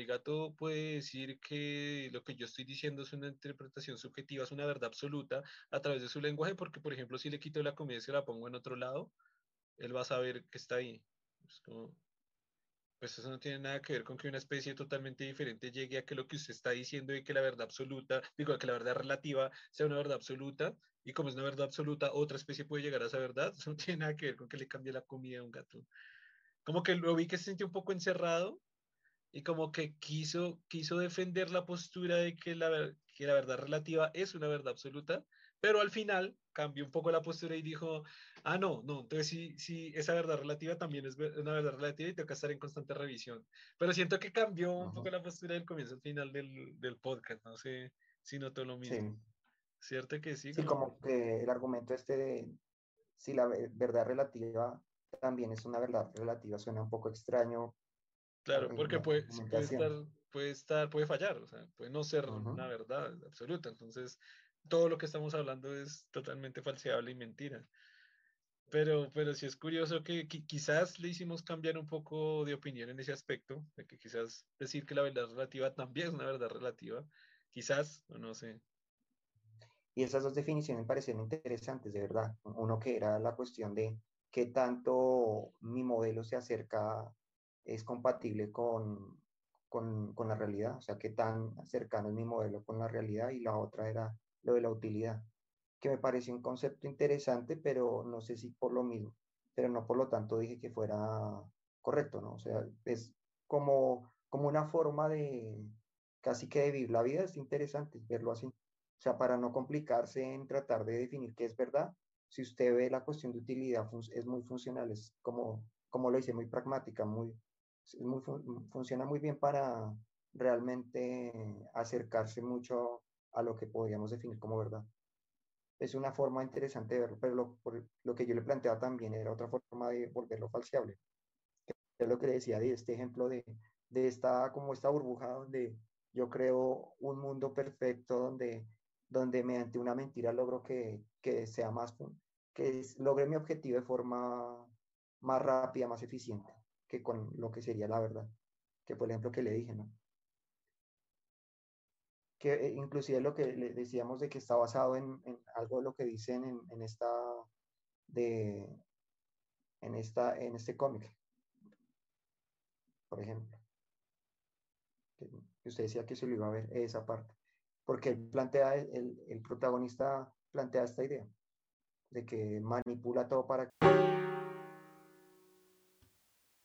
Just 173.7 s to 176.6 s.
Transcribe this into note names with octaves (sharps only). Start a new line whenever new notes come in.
D#3 F#3 G4 C#5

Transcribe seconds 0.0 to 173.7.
gato puede decir que lo que yo estoy diciendo es una interpretación subjetiva, es una verdad absoluta a través de su lenguaje, porque por ejemplo si le quito la comida y se la pongo en otro lado, él va a saber que está ahí. Es como, pues eso no tiene nada que ver con que una especie totalmente diferente llegue a que lo que usted está diciendo y que la verdad absoluta, digo, que la verdad relativa sea una verdad absoluta, y como es una verdad absoluta, otra especie puede llegar a esa verdad, eso no tiene nada que ver con que le cambie la comida a un gato. Como que lo vi que se sintió un poco encerrado y como que quiso, quiso defender la postura de que la, que la verdad relativa es una verdad absoluta, pero al final cambió un poco la postura y dijo, ah, no, no, entonces sí, sí, esa verdad relativa también es una verdad relativa y tengo que estar en constante revisión. Pero siento que cambió un poco la postura del comienzo al final del, del podcast, no sé si notó lo mismo. ¿Cierto que sí? Sí, como que el argumento este de si la verdad relativa también es una verdad relativa suena un poco extraño. Claro, porque puede, puede, estar, puede estar, puede fallar, o sea, puede no ser una verdad absoluta. Entonces, todo lo que estamos hablando es totalmente falseable y mentira. Pero, pero sí es curioso que quizás le hicimos cambiar un poco de opinión en ese aspecto, de que quizás decir que la verdad relativa también es una verdad relativa, quizás, no sé. Y esas dos definiciones parecieron interesantes, de verdad. Uno que era la cuestión de qué tanto mi modelo se acerca, es compatible con, con, con la realidad, o sea, qué tan cercano es mi modelo con la realidad, y la otra era lo de la utilidad, que me pareció un concepto interesante, pero no sé si por lo mismo, pero no por lo tanto dije que fuera correcto, ¿no? O sea, es como, como una forma de casi que de vivir la vida, es interesante verlo así. O sea, para no complicarse en tratar de definir qué es verdad, si usted ve la cuestión de utilidad, es muy funcional, es como, como lo hice, muy pragmática, muy, muy funciona muy bien para realmente acercarse mucho a lo que podríamos definir como verdad. Es una forma interesante de verlo, pero lo, lo que yo le planteaba también era otra forma de volverlo falseable. Es lo que le decía de este ejemplo de, de esta, como esta burbuja donde yo creo un mundo perfecto donde, donde mediante una mentira logro que, que sea más, que logre mi objetivo de forma más rápida, más eficiente que con lo que sería la verdad. Que por ejemplo que le dije, ¿no? Que eh, inclusive lo que le decíamos de que está basado en, algo de lo que dicen en, esta de en esta en este cómic. Por ejemplo. Que, usted decía que se lo iba a ver esa parte. Porque plantea el, el protagonista plantea esta idea de que manipula todo para